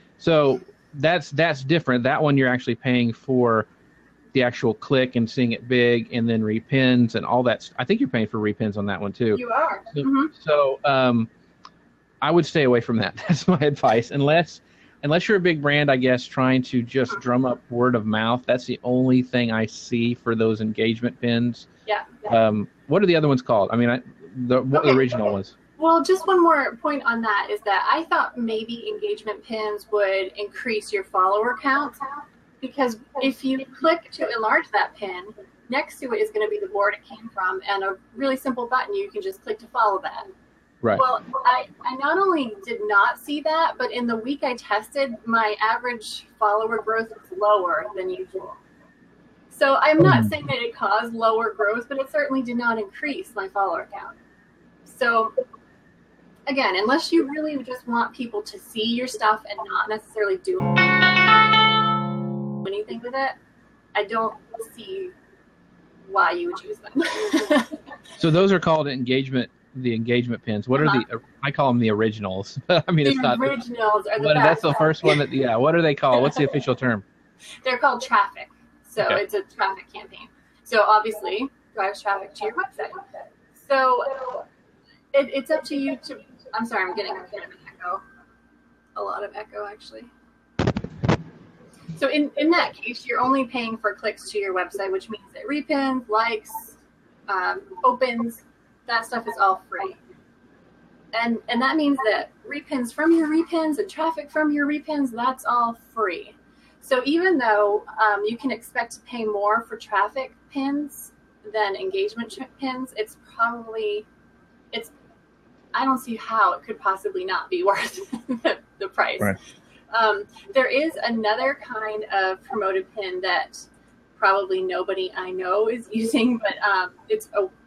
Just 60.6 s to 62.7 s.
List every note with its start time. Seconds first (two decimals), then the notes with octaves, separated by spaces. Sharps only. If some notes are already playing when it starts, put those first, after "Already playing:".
Already playing: C#2 C#3 F3
60.78 F#4
61.02 F#4
61.16 F#4
61.28 A4
61.53 A4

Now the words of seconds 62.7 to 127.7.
anything with it, I don't see why you would use them. So those are called engagement. The engagement pins. What are the? I call them the originals. I mean, it's not. originals are the What, that's the first one that. Yeah. What are they called? What's the official term? They're called traffic. So Okay. it's a traffic campaign. So obviously drives traffic to your website. So it, it's up to you to. I'm sorry, I'm getting a kind of an echo. A lot of echo, actually. So in, in that case, you're only paying for clicks to your website, which means that repins, likes, um, opens, that stuff is all free. And and that means that repins from your repins and traffic from your repins, that's all free. So even though um, you can expect to pay more for traffic pins than engagement pins, it's probably it's I don't see how it could possibly not be worth the, the price. Right. Um, there is another kind of promoted pin that probably nobody I know is using, but um, it's a,